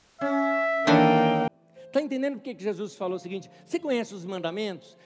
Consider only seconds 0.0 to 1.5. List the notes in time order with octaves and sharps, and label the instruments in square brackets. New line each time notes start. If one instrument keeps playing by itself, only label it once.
[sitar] C#4 [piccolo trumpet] E5
[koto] D#3 E3 D4 [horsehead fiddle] A#3 G5 [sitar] C#4 A4 D#5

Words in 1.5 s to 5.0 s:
Está entendendo por que Jesus falou o seguinte? Você conhece os mandamentos?